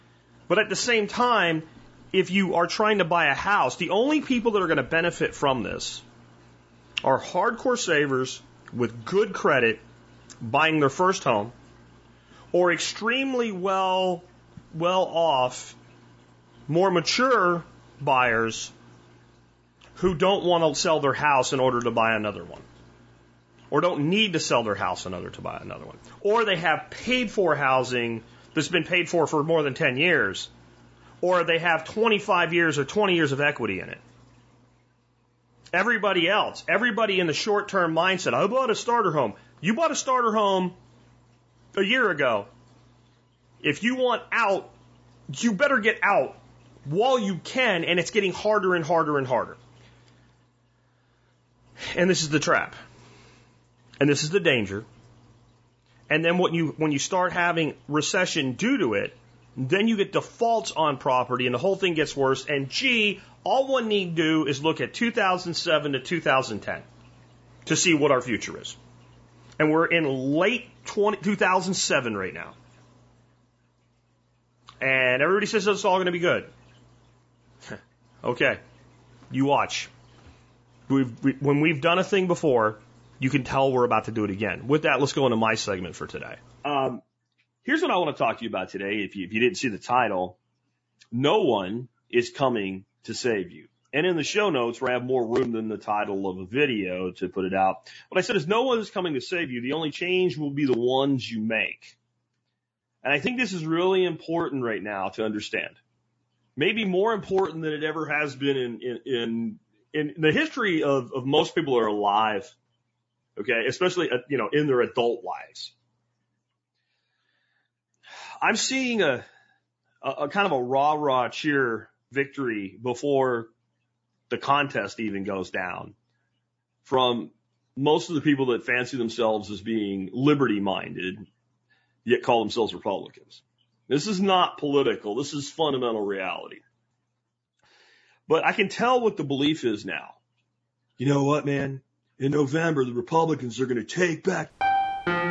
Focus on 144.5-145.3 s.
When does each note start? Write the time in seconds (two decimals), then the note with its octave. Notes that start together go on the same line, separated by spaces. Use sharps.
144.61 G5
145.07 F3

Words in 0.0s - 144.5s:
But at the same time, if you are trying to buy a house, the only people that are going to benefit from this are hardcore savers with good credit buying their first home or extremely well well off more mature buyers who don't want to sell their house in order to buy another one. Or don't need to sell their house in order to buy another one. Or they have paid for housing that's been paid for for more than 10 years. Or they have 25 years or 20 years of equity in it. Everybody else, everybody in the short term mindset, I bought a starter home. You bought a starter home a year ago. If you want out, you better get out while you can, and it's getting harder and harder and harder. And this is the trap. And this is the danger. And then when you, when you start having recession due to it, then you get defaults on property and the whole thing gets worse. And gee, all one need do is look at 2007 to 2010 to see what our future is. And we're in late 20, 2007 right now. And everybody says it's all going to be good. Okay, you watch. We've, we, when we've done a thing before, you can tell we're about to do it again. With that, let's go into my segment for today. Um, here's what I want to talk to you about today. If you, if you didn't see the title, no one is coming to save you. And in the show notes, where I have more room than the title of a video to put it out, what I said is no one is coming to save you. The only change will be the ones you make. And I think this is really important right now to understand maybe more important than it ever has been in, in, in, in the history of, of most people who are alive. Okay. Especially, uh, you know, in their adult lives. I'm seeing a, a, a kind of a rah rah cheer victory before the contest even goes down from most of the people that fancy themselves as being liberty minded, yet call themselves Republicans. This is not political. This is fundamental reality. But I can tell what the belief is now. You know what, man? In November, the Republicans are going to take back